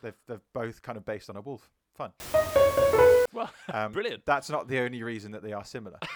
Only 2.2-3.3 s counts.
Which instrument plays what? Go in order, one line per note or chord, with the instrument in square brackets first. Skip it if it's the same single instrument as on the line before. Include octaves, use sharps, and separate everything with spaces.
[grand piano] D#5
C#5
C#5
A4
B4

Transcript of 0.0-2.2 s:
They've, they're both kind of based on a wolf. Fun.